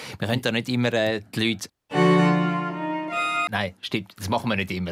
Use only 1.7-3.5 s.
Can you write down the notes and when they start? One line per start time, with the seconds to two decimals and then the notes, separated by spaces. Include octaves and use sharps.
1.91 D3 F3 F#4 A4 F#5
2.24 F4
2.74 D#4
3.12 F5 D#6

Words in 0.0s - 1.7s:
Wir können da nicht immer äh, die Leute...